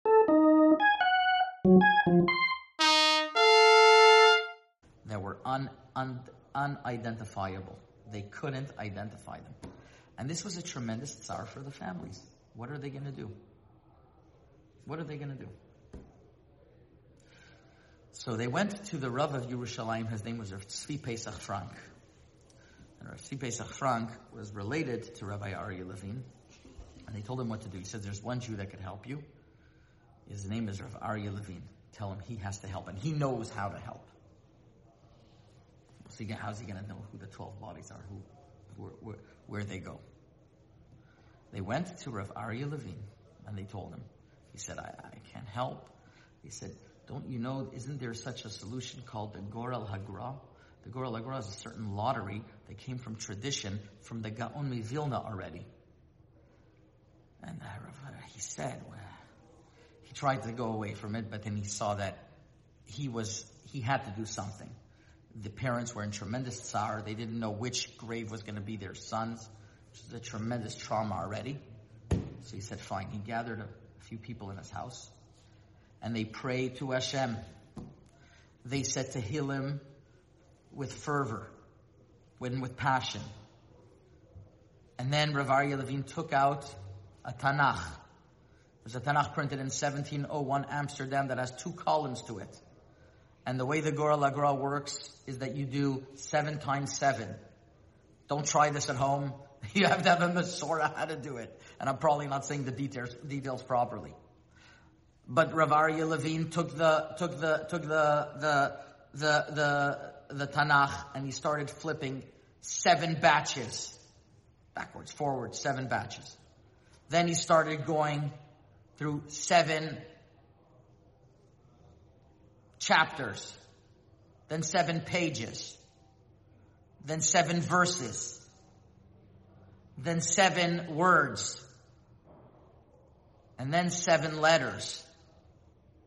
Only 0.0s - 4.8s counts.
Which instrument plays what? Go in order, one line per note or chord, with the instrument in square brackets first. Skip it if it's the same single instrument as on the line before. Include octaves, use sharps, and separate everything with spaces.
[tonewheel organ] A4
D#4
G#5
F#5
F#3
G#5
F3
C6
[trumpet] D#4
[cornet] A4 [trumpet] F5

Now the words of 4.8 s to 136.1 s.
that were un, un, unidentifiable. They couldn't identify them. And this was a tremendous tsar for the families. What are they going to do? What are they going to do? So they went to the Rav of Yerushalayim. His name was Tzvi Pesach Frank. And Rav Tzvi Pesach Frank was related to Rabbi Aryeh Levine. And they told him what to do. He said, there's one Jew that could help you. His name is Rav Aryeh Levine tell him he has to help, and he knows how to help. So how's he going to know who the 12 bodies are, who, where, where, where they go? They went to Rav Aryeh Levine, and they told him. He said, I, I can't help. He said, don't you know, isn't there such a solution called the Gorel Hagra? The Gorel Hagra is a certain lottery that came from tradition from the Gaon Vilna already. And he said, well, tried to go away from it, but then he saw that he was, he had to do something. The parents were in tremendous sorrow. They didn't know which grave was going to be their son's, which is a tremendous trauma already. So he said, fine. He gathered a few people in his house and they prayed to Hashem. They said to heal him with fervor, with, with passion. And then Rav Aryeh Levine took out a Tanakh there's a Tanakh printed in 1701 Amsterdam that has two columns to it. And the way the Gorel Hagra works is that you do seven times seven. Don't try this at home. You have to have a Masorah how to do it. And I'm probably not saying the details, details properly. But Rav Aryeh Levine took the, took the, took the, the, the, the, the Tanakh and he started flipping seven batches. Backwards, forwards, seven batches. Then he started going through seven chapters, then seven pages, then seven verses, then seven words, and then seven letters